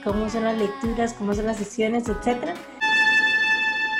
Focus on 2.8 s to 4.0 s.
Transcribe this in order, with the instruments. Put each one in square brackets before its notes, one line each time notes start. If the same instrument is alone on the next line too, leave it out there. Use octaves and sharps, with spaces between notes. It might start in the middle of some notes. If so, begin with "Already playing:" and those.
Already playing: [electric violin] A5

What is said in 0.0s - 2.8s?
cómo son las lecturas, cómo son las sesiones, etcétera.